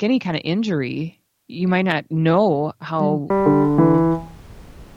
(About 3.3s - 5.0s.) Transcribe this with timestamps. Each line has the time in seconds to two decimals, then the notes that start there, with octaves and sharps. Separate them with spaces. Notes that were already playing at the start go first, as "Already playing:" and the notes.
Already playing: G3
3.46 D3
3.78 E3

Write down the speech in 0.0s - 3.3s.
any kind of injury you might not know how